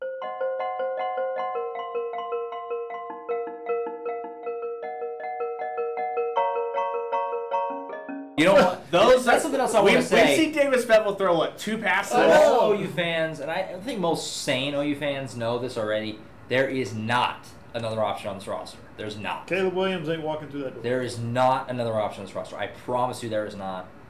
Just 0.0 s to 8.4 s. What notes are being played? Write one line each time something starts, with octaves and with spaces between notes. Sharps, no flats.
C5
D#5 F#5 C6
C5
D#5 F#5 C6
C5
D#5 F#5 C6
C5
D#5 F#5 C6
A#4
F5 C6
A#4
F5
C6
A#4
F5 C6
A#4
F5 C6
D#4
A#4 F5
D#4
A#4 F5
D#4
A#4 F5
D#4
A#4 F5
A#4
D#5 F#5
A#4
D#5 F#5
A#4
D#5 F#5
A#4
D#5 F#5
A#4
C#5 F5 A#5 C#6
A#4
C#5 F5 A#5 C#6
A#4
C#5 F5 A#5 C#6
A#4
C#5 F5 A#5 C#6
C#4
G#4 D#5
C#4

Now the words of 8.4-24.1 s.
You know what? Those That's are- something else I we've, wanna say. We've seen Davis Beville throw what two passes. all OU fans, and I I think most sane OU fans know this already. There is not another option on this roster. There's not. Caleb Williams ain't walking through that door. There is not another option on this roster. I promise you, there is not.